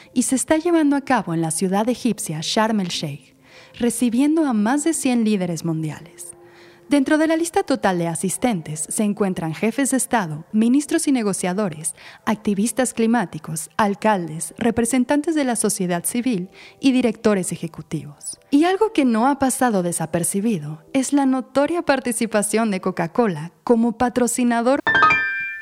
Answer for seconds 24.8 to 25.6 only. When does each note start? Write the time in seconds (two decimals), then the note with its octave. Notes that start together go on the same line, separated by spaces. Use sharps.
24.87 A6
24.95 G6
25.02 D#6
25.10 D7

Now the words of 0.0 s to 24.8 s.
y se está llevando a cabo en la ciudad egipcia Sharm el Sheikh, recibiendo a más de 100 líderes mundiales. Dentro de la lista total de asistentes se encuentran jefes de Estado, ministros y negociadores, activistas climáticos, alcaldes, representantes de la sociedad civil y directores ejecutivos. Y algo que no ha pasado desapercibido es la notoria participación de Coca-Cola como patrocinador